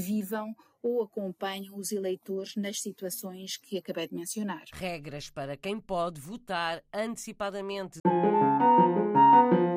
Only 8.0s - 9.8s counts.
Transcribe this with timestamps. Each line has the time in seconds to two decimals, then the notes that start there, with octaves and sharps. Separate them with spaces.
8.05 F3 A5
8.09 G#5
8.23 G#3
8.32 A5
8.41 C#3
8.60 B3 A#5
8.78 F3
8.96 G#3
9.15 C#3 A#5
9.33 B3
9.51 F3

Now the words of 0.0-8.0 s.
vivam ou acompanham os eleitores nas situações que acabei de mencionar. Regras para quem pode votar antecipadamente